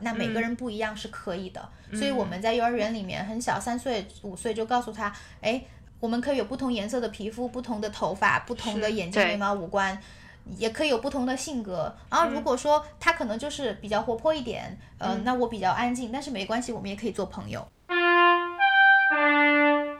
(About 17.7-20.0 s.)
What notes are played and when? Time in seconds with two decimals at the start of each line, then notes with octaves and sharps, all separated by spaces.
17.90 F4
18.59 G5
19.11 D4